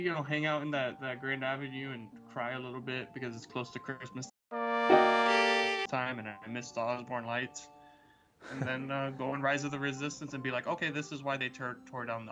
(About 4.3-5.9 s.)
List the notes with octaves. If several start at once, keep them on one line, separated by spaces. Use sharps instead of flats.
A#3 D5
F#4 D#5 G5
G4 A4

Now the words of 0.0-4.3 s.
you know, hang out in that, that Grand Avenue and cry a little bit because it's close to Christmas